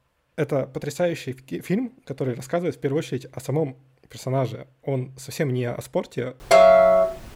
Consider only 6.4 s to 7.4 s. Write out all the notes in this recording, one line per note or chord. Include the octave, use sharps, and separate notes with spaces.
F#3 E5 F5